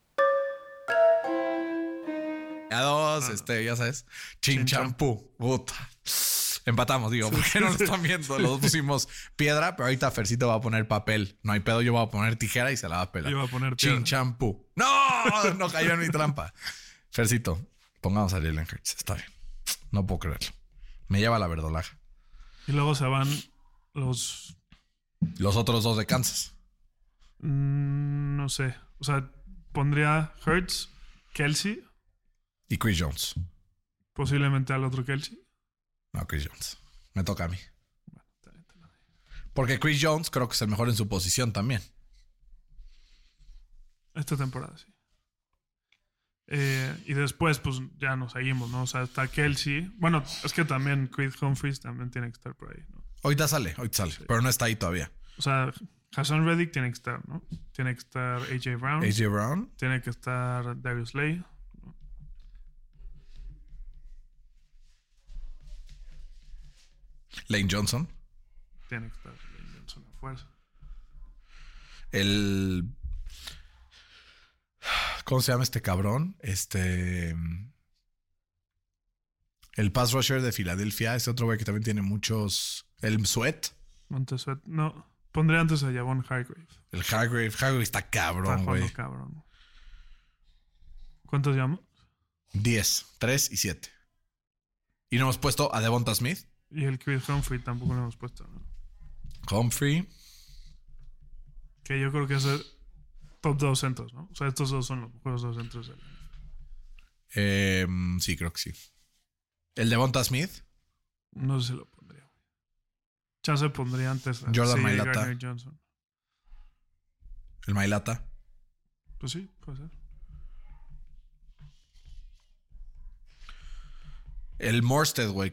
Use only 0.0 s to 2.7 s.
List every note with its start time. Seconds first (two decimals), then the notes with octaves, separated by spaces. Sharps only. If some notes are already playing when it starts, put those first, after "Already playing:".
0.18 C#5 D6 A6
0.88 A#4 E5 F#5 F6 G#6 F7
1.24 E4 C5 G5
2.04 D#4